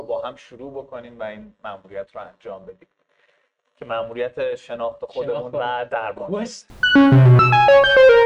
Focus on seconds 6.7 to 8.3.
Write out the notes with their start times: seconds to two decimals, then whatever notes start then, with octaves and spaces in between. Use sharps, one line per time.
6.83 F#6
6.95 C#4
7.12 C3
7.25 B2
7.39 E6
7.52 G#5
7.68 C#5
7.84 G6
7.97 C5
8.09 A#4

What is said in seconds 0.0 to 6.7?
رو با هم شروع بکنیم و این مأموریت رو انجام بدیم که مأموریت شناخت خودمون و درمان Quest